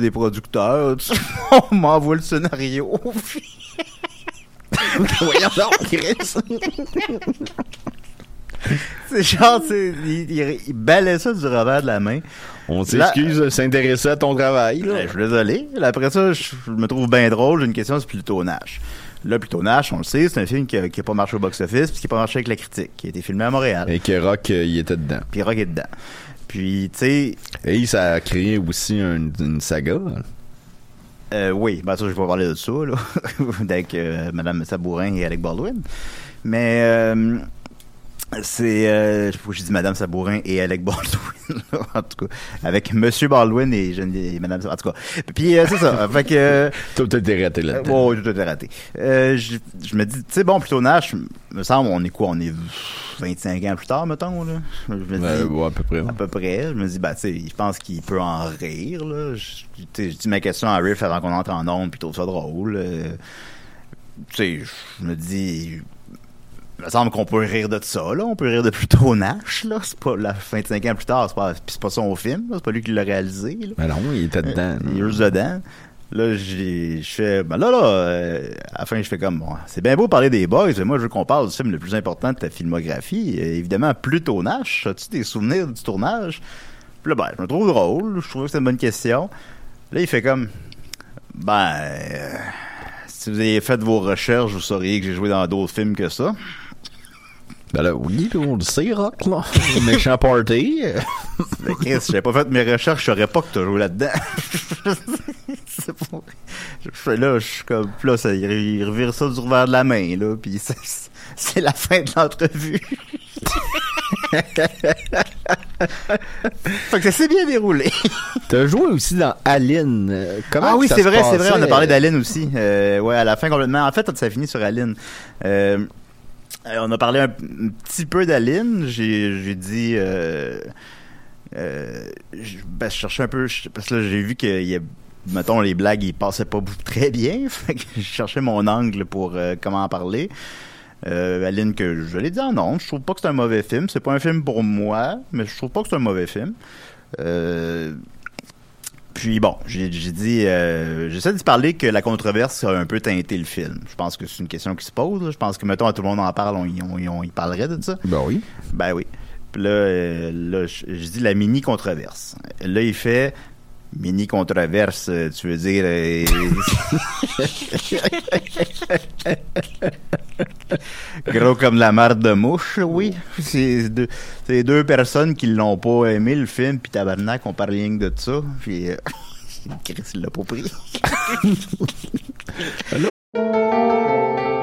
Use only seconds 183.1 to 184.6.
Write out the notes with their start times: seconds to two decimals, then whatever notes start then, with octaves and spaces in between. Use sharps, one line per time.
183.35 A3 A#4
183.53 A4
183.72 A#3 G4
183.90 A4
184.08 C3 A4
184.37 G4
184.45 A4